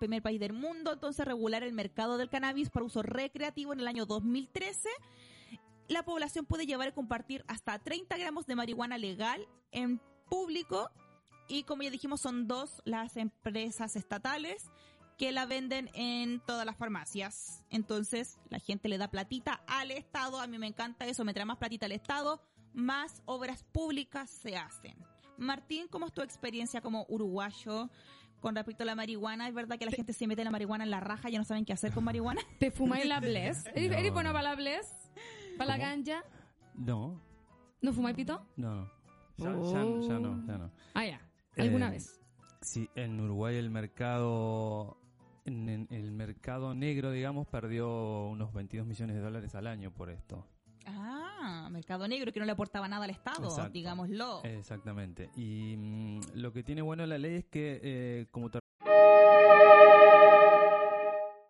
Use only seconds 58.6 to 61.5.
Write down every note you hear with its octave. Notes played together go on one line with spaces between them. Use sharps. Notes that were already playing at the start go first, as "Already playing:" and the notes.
G#4 D#5